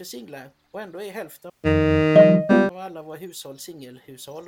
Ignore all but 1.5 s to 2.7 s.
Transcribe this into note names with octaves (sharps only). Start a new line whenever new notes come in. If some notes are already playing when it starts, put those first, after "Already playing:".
F2 D#3
F3 G3 D#5
G3 G#3 B3 F4